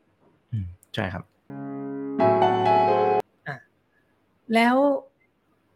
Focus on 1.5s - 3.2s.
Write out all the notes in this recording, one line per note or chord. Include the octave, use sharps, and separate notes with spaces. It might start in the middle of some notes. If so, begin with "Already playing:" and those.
Already playing: C#3 G#3
A2 F#3 A3 E5 G#5
F#5 A5
E5 G#5
G#4 C5